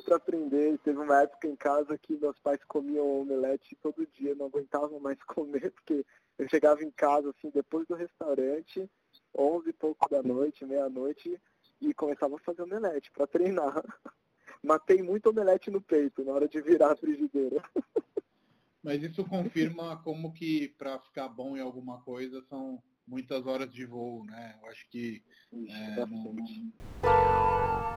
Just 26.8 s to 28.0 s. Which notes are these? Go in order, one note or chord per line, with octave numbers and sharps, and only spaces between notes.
F#1 A#3 A4 B4 A5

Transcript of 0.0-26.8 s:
para aprender. Teve uma época em casa que meus pais comiam omelete todo dia, não aguentavam mais comer, porque eu chegava em casa, assim, depois do restaurante, onze e pouco da noite, meia-noite, e começava a fazer omelete para treinar. Matei muito omelete no peito na hora de virar a frigideira. Mas isso confirma como que para ficar bom em alguma coisa são muitas horas de voo, né? Eu acho que é, não,